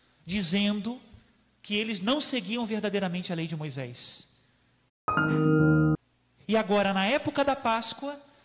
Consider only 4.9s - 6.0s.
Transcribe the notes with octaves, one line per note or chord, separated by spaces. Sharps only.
D#6
D#3 F6
D#3
D#3
D#2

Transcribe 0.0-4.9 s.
dizendo que eles não seguiam verdadeiramente a lei de Moisés.